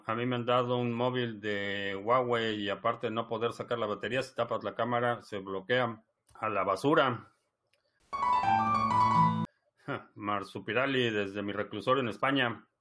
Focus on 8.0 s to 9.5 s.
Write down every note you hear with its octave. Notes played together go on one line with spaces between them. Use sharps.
C#6
B5
A5
A2 G5
D6
A2
C#6
A2 B5
C#6
B5
E3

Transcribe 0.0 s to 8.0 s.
a mí me han dado un móvil de Huawei y aparte de no poder sacar la batería, si tapas la cámara se bloquea a la basura.